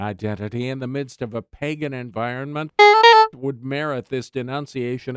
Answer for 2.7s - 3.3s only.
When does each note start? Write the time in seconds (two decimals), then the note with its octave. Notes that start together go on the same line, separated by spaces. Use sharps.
2.79 G#4
2.94 A4
3.03 A#4
3.13 A4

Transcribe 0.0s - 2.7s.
identity in the midst of a pagan environment